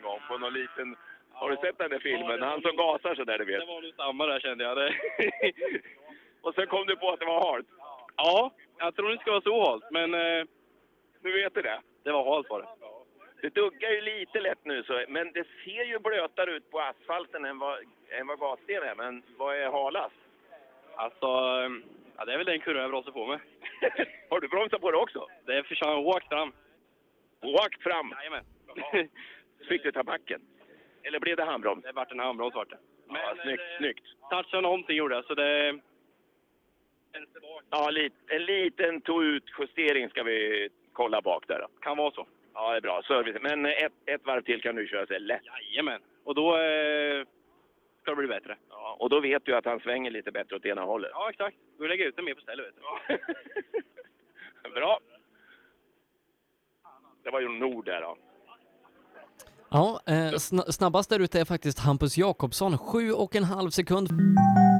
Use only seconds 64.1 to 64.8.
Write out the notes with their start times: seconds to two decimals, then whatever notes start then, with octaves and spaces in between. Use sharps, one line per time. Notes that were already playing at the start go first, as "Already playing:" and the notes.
Already playing: E3
64.19 G3
64.37 A#2 G5
64.56 G3 F#5